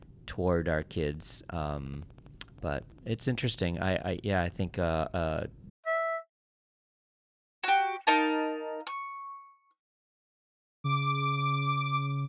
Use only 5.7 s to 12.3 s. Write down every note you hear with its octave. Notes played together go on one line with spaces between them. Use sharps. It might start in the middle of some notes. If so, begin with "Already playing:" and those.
E5
F#4 G4
D#4 A#4 F5 A5
C#6
C#3 D6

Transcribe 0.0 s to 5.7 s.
toward our kids. Um, but it's interesting. I, I yeah, I think uh, uh,